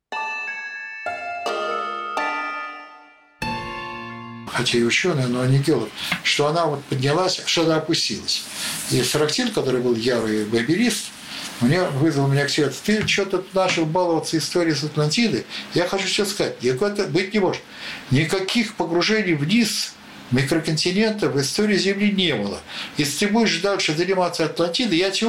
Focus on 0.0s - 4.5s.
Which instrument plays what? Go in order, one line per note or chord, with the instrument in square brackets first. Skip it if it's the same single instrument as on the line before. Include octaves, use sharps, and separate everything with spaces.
[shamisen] F#5 [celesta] A5 A#5 D6 [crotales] A6 E7
[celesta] G#6 [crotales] C#7
[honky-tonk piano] F5
[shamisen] G#3 F4 D5 [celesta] A#4 F#7 [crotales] D#6 F6
[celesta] A#4 E6 C#7
[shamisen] D4 A5 [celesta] F#5 A6 B6 [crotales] D7 F7
[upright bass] A#2 [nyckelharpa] F4 C#5 [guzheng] A5